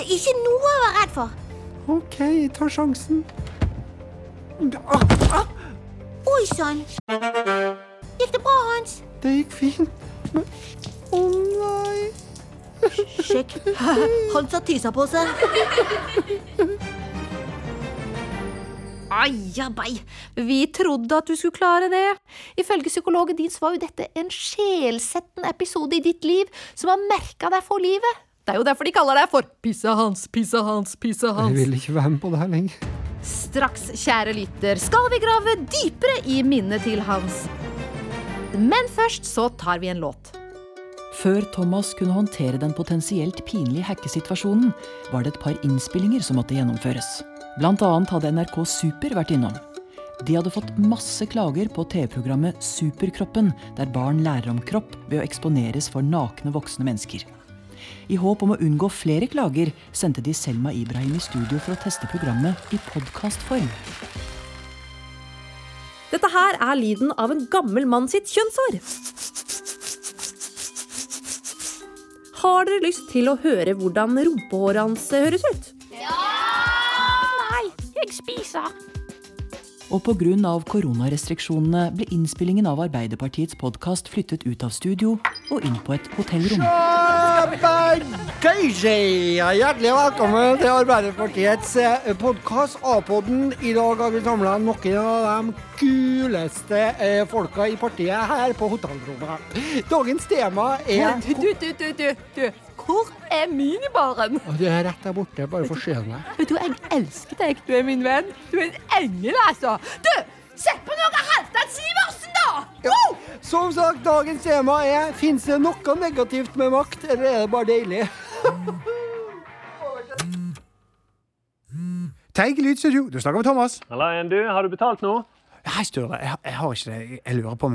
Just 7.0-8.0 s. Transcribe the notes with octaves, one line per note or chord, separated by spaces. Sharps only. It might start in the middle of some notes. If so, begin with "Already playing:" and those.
A3
A#3
A#3
G3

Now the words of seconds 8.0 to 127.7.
Gikk det bra, Hans? Det gikk fint. Men Å nei. Sjekk. Hans har tissa på seg. Ajabei, vi trodde at du skulle klare det. Ifølge psykologen din så var jo dette en sjelsettende episode i ditt liv som har merka deg for livet. Det er jo derfor de kaller deg for Pissa Hans, Pissa Hans, Pissa Jeg vil ikke være med på det her lenger. Straks, kjære lytter, skal vi grave dypere i minnet til Hans. Men først så tar vi en låt. Før Thomas kunne håndtere den potensielt pinlige hackesituasjonen, var det et par innspillinger som måtte gjennomføres. Annet hadde NRK Super vært innom. De hadde fått masse klager på TV-programmet Superkroppen, der barn lærer om kropp ved å eksponeres for nakne voksne mennesker. I håp om å unngå flere klager sendte de Selma Ibrahim i studio for å teste programmet i podkastform. Dette her er lyden av en gammel mann sitt kjønnshår. Har dere lyst til å høre hvordan rumpehåret hans høres ut? Spiser. Og pga. koronarestriksjonene ble innspillingen av Arbeiderpartiets podkast flyttet ut av studio og inn på et hotellrom. Hjertelig velkommen til Arbeiderpartiets podkast A-podden. I dag har vi samla noen av de kuleste eh, folka i partiet her på hotellrommet. Dagens tema er du, du, du, du, du. Hvor er minibaren? Du Det er rett der borte. Bare forsyn deg. Vet du, jeg elsker deg, du er min venn. Du er en engel, altså. Du, sett på noe Halvdan Sivertsen, da! Woo! Som sagt, dagens tema er Fins det noe negativt med makt, eller er det bare deilig? Teig Lydstudio, du snakker med Thomas. Halla igjen, du. Har du betalt nå? Hei, Sturle. Jeg, jeg har ikke det. Jeg lurer på om